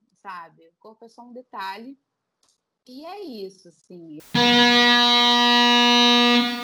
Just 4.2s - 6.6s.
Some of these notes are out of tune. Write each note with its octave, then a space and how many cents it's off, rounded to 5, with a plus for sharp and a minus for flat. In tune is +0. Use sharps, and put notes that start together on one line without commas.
B3 -40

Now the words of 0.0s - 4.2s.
sabe? O corpo é só um detalhe. E é isso, assim.